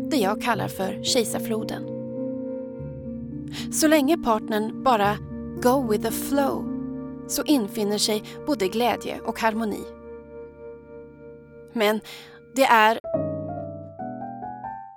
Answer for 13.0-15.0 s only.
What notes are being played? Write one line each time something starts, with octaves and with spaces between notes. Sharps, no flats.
E5
G2 D#3 G#3 C#4 C#5 D#5
F5
D5 E5
B2 G#3 B3 D4 E5 F#5
F5 G5
F#5 G#5
G5 A5